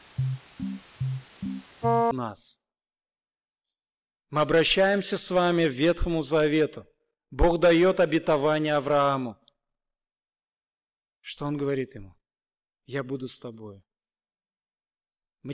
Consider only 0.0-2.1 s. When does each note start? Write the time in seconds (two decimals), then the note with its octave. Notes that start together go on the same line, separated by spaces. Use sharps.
0.18 C3
0.60 G3 C4
1.01 C3
1.42 G3 C4
1.83 C3 A#3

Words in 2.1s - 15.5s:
нас. Мы обращаемся с вами в Ветхому Завету. Бог дает обетование Аврааму. Что он говорит ему? Я буду с тобой. Мы